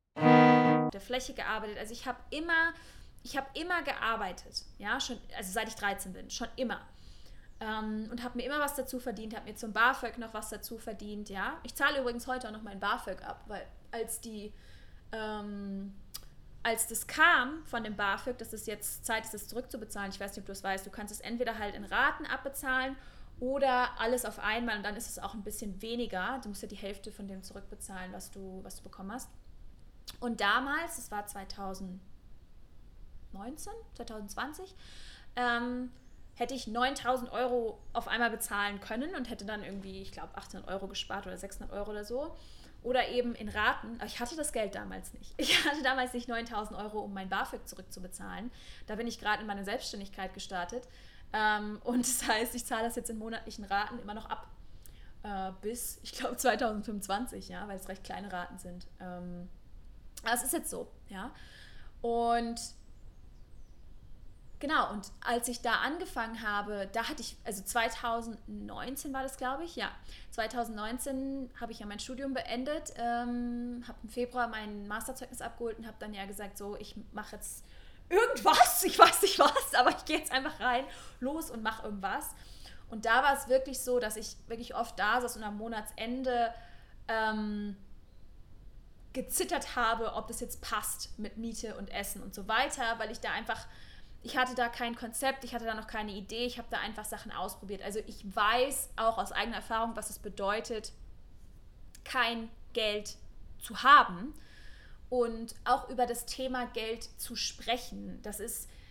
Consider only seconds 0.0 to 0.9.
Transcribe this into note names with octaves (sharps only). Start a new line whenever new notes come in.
D#3 B3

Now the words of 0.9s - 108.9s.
der Fläche gearbeitet. Also ich habe immer, ich habe immer gearbeitet, ja, schon, also seit ich 13 bin, schon immer. Ähm, und habe mir immer was dazu verdient, habe mir zum BAföG noch was dazu verdient, ja. Ich zahle übrigens heute auch noch mein BAföG ab, weil als die ähm, als das kam von dem BAföG, dass es jetzt Zeit ist, es zurückzubezahlen, ich weiß nicht, ob du es weißt, du kannst es entweder halt in Raten abbezahlen oder alles auf einmal und dann ist es auch ein bisschen weniger. Du musst ja die Hälfte von dem zurückbezahlen, was du, was du bekommen hast. Und damals, das war 2019, 2020, ähm, hätte ich 9000 Euro auf einmal bezahlen können und hätte dann irgendwie, ich glaube, 800 Euro gespart oder 600 Euro oder so oder eben in Raten. Ich hatte das Geld damals nicht. Ich hatte damals nicht 9000 Euro, um mein BAföG zurückzubezahlen. Da bin ich gerade in meine Selbstständigkeit gestartet. Ähm, und das heißt, ich zahle das jetzt in monatlichen Raten immer noch ab. Äh, bis, ich glaube, 2025, ja, weil es recht kleine Raten sind. Ähm, aber es ist jetzt so, ja. Und Genau, und als ich da angefangen habe, da hatte ich, also 2019 war das, glaube ich, ja. 2019 habe ich ja mein Studium beendet, ähm, habe im Februar mein Masterzeugnis abgeholt und habe dann ja gesagt, so, ich mache jetzt irgendwas, ich weiß nicht was, aber ich gehe jetzt einfach rein, los und mache irgendwas. Und da war es wirklich so, dass ich wirklich oft da saß und am Monatsende ähm, gezittert habe, ob das jetzt passt mit Miete und Essen und so weiter, weil ich da einfach ich hatte da kein Konzept, ich hatte da noch keine Idee, ich habe da einfach Sachen ausprobiert. Also ich weiß auch aus eigener Erfahrung, was es bedeutet, kein Geld zu haben und auch über das Thema Geld zu sprechen. Das ist